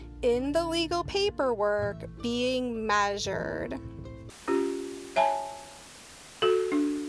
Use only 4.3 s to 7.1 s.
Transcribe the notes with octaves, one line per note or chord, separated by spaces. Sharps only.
C#4 F4 G4
C#5 E5 G#5 A5 B5
F#4 A4
D4